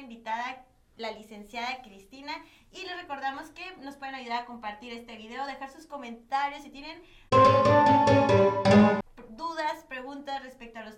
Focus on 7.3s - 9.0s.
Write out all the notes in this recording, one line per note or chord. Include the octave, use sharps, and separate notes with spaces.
C4
C#4
D4
C#4
C#4
G3
G3
G#3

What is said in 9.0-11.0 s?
dudas, preguntas respecto a los